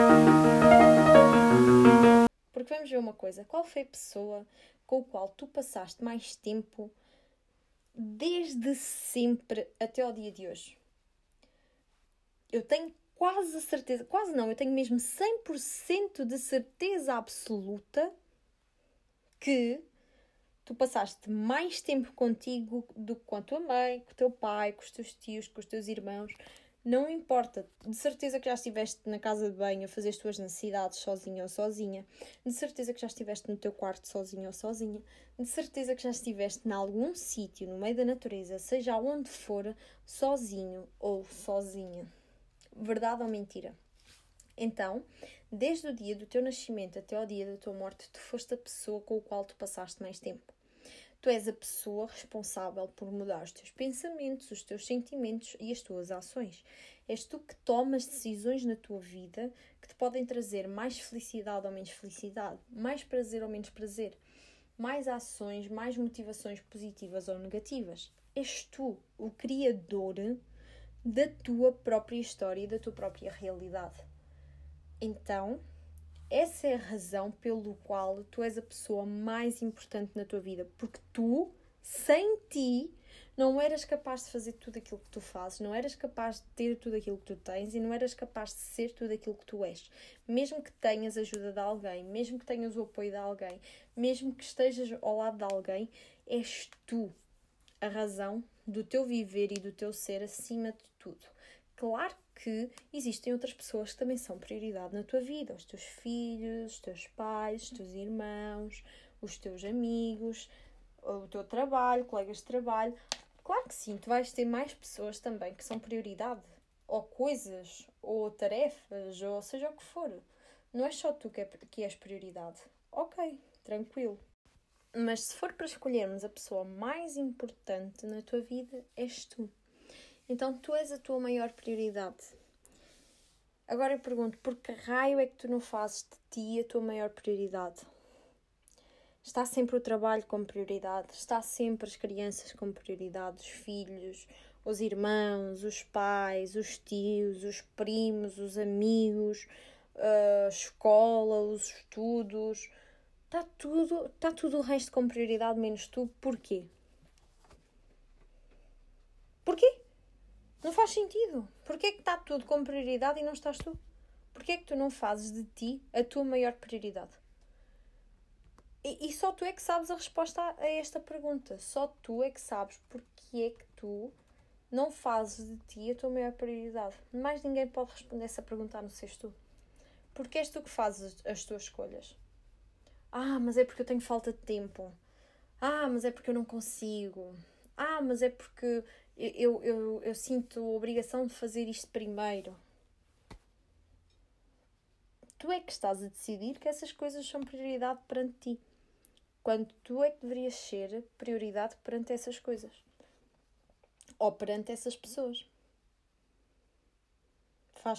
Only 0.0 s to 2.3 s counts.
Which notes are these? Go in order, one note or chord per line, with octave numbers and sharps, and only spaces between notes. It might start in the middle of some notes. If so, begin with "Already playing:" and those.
Already playing: A#3 D#5
D#3
D#3
A#3
A#3 D#5
F5
D#3 D#5
D#3
D#5
A#3 C#5
A#3
B2
B2
A#3
A#3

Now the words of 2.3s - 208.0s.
Porque vamos ver uma coisa: qual foi a pessoa com a qual tu passaste mais tempo desde sempre até ao dia de hoje? Eu tenho quase a certeza, quase não, eu tenho mesmo 100% de certeza absoluta que tu passaste mais tempo contigo do que com a tua mãe, com o teu pai, com os teus tios, com os teus irmãos. Não importa, de certeza que já estiveste na casa de banho a fazer as tuas necessidades sozinho ou sozinha, de certeza que já estiveste no teu quarto sozinho ou sozinha, de certeza que já estiveste em algum sítio no meio da natureza, seja onde for, sozinho ou sozinha verdade ou mentira. Então, desde o dia do teu nascimento até ao dia da tua morte, tu foste a pessoa com a qual tu passaste mais tempo. Tu és a pessoa responsável por mudar os teus pensamentos, os teus sentimentos e as tuas ações. És tu que tomas decisões na tua vida que te podem trazer mais felicidade ou menos felicidade, mais prazer ou menos prazer, mais ações, mais motivações positivas ou negativas. És tu o criador da tua própria história e da tua própria realidade. Então, essa é a razão pelo qual tu és a pessoa mais importante na tua vida, porque tu, sem ti, não eras capaz de fazer tudo aquilo que tu fazes, não eras capaz de ter tudo aquilo que tu tens e não eras capaz de ser tudo aquilo que tu és. Mesmo que tenhas a ajuda de alguém, mesmo que tenhas o apoio de alguém, mesmo que estejas ao lado de alguém, és tu a razão do teu viver e do teu ser acima de tudo. Claro que existem outras pessoas que também são prioridade na tua vida, os teus filhos, os teus pais, os teus irmãos, os teus amigos, o teu trabalho, colegas de trabalho. Claro que sim, tu vais ter mais pessoas também que são prioridade, ou coisas, ou tarefas, ou seja o que for. Não é só tu que, é, que és prioridade. Ok, tranquilo. Mas se for para escolhermos a pessoa mais importante na tua vida, és tu. Então tu és a tua maior prioridade. Agora eu pergunto, por que raio é que tu não fazes de ti a tua maior prioridade? Está sempre o trabalho como prioridade, está sempre as crianças como prioridade, os filhos, os irmãos, os pais, os tios, os primos, os amigos, a escola, os estudos, está tudo, está tudo o resto com prioridade menos tu. Porquê? Porquê? Não faz sentido. Porquê que está tudo com prioridade e não estás tu? Porquê que tu não fazes de ti a tua maior prioridade? E, e só tu é que sabes a resposta a, a esta pergunta. Só tu é que sabes porque é que tu não fazes de ti a tua maior prioridade. Mais ninguém pode responder essa pergunta a não seres tu. Porque és tu que fazes as tuas escolhas. Ah, mas é porque eu tenho falta de tempo. Ah, mas é porque eu não consigo. Ah, mas é porque eu, eu, eu, eu sinto a obrigação de fazer isto primeiro. Tu é que estás a decidir que essas coisas são prioridade perante ti. Quando tu é que deverias ser prioridade perante essas coisas. Ou perante essas pessoas. Faz